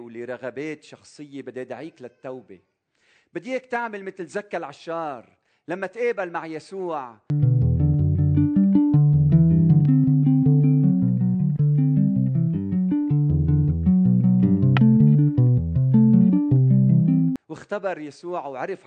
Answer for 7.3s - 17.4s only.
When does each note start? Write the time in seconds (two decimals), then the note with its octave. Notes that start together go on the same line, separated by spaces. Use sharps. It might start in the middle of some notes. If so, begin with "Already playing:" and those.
Already playing: D3
7.42 B2
7.61 E2
7.80 D3
7.99 F#2
8.18 D3
8.37 D4
8.56 G3
8.75 D4
8.94 D3
9.13 E2
9.32 E3
9.51 G2
9.70 D3
9.88 C4
10.07 D3
10.26 C4
10.46 D3
10.64 C4
10.84 F#3
11.02 B2
11.21 F#3
11.40 D3
11.59 D3
11.78 C4
11.97 G3
12.16 C3
12.35 E3
12.54 G2
12.72 F#3
12.91 D4
13.10 D3
13.29 E2
13.48 D3
13.68 E2
13.86 F#3
14.05 B2
14.24 F#3
14.43 G2
14.62 C3
14.81 A3
15.00 D3
15.19 D4
15.38 B2
15.57 E2
15.75 C3
15.94 A3
16.13 F#3
16.33 D4
16.51 C3
16.70 G3
16.89 E3
17.08 C4